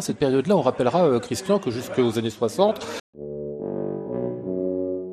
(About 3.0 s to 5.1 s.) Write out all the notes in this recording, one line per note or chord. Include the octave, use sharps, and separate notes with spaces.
D2
G1
B1
F#2